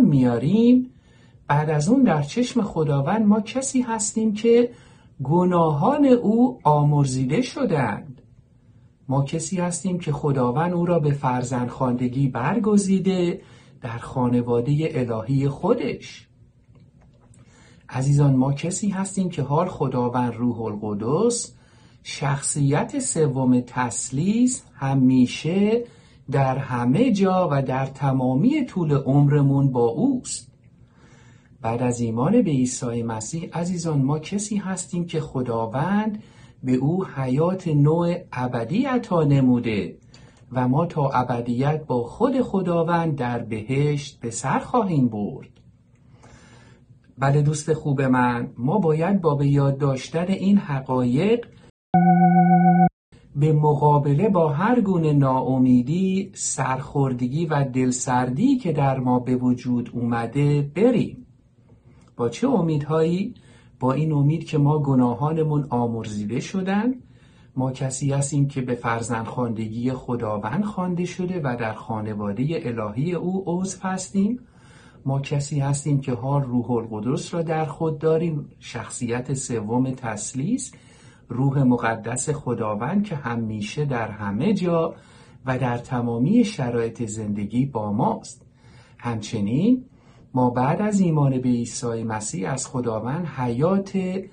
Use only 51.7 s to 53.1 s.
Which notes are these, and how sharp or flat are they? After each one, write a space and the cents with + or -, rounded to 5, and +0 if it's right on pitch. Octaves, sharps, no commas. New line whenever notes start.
F3 +0 F#5 +0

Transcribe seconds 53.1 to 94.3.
به مقابله با هر گونه ناامیدی، سرخوردگی و دلسردی که در ما به وجود اومده بریم. با چه امیدهایی؟ با این امید که ما گناهانمون آمرزیده شدن ما کسی هستیم که به فرزندخواندگی خداوند خوانده شده و در خانواده الهی او عضو هستیم ما کسی هستیم که حال روح القدس را در خود داریم. شخصیت سوم تسلیس روح مقدس خداوند که همیشه در همه جا و در تمامی شرایط زندگی با ماست. همچنین ما بعد از ایمان به عیسی مسیح از خداوند حیات